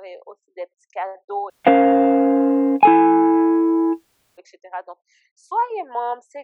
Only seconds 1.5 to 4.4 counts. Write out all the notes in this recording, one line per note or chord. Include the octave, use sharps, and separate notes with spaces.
C#4 A#4 C5 F5
E4 A4 G#5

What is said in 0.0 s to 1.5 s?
aurez aussi des petits cadeaux,